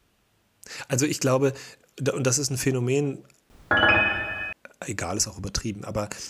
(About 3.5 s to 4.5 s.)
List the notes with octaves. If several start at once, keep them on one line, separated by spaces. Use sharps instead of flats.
G#6
F#7
G#6
D#7
A6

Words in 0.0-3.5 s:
Also ich glaube, und das ist ein Phänomen,